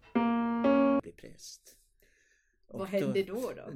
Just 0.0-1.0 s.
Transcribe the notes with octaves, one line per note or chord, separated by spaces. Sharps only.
A#3
C#4